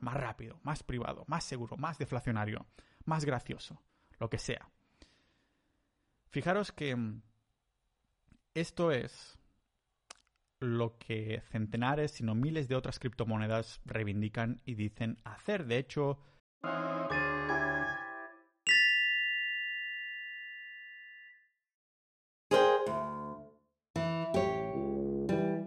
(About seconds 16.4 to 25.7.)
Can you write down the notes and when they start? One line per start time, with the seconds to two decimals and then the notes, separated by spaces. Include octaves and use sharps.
16.64 E3 C4 C#4 D#4 F5 F#5
17.10 D2 G#4 C5 C#5 D6 A6 D#7
17.49 E4 G4 D5 G#5 G#6
18.67 A6 B6 F7
22.51 G#4 A#4 C5 D5 F#5 G5
22.86 D2
23.96 E3
24.34 A1 G4 C#5
24.71 C#2
25.29 E3 G3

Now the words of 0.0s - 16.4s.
más rápido, más privado, más seguro, más deflacionario, más gracioso, lo que sea. Fijaros que mm, esto es lo que centenares, sino miles de otras criptomonedas reivindican y dicen hacer. De hecho,